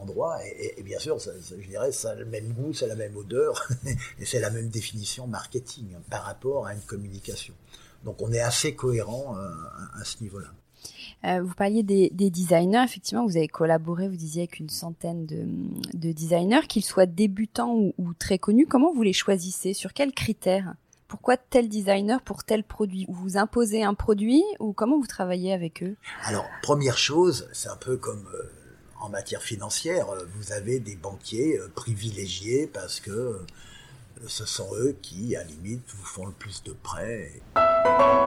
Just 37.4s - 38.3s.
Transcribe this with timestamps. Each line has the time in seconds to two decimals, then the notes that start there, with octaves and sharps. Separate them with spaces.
37.56 E5 E6
37.85 B4 B5
37.99 C#5 C#6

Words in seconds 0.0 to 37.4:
endroit. Et, bien sûr, je dirais, ça a le même goût, c'est la même odeur, et c'est la même définition marketing hein, par rapport à une communication. Donc on est assez cohérent euh, à ce niveau-là. Euh, vous parliez des, designers, effectivement, vous avez collaboré, vous disiez, avec une centaine de, designers, qu'ils soient débutants ou, très connus. Comment vous les choisissez? Sur quels critères? Pourquoi tel designer pour tel produit? Vous imposez un produit ou comment vous travaillez avec eux? Alors, première chose, c'est un peu comme euh, en matière financière, vous avez des banquiers euh, privilégiés parce que ce sont eux qui, à la limite, vous font le plus de prêts,